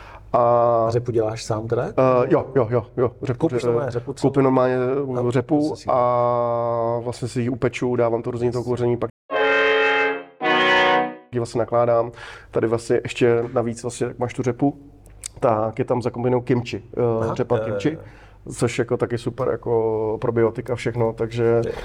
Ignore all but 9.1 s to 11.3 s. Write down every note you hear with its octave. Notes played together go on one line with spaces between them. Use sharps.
F2 C#3 C#4 A4 C5 D#5
D#3 F#3 B3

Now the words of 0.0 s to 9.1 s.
A, a řepu děláš sám teda? Uh, jo, jo, jo, jo. Řepu, Koupíš normálně řepu? Koupím normálně no, řepu a vlastně si ji upeču, dávám to různě to kouření, pak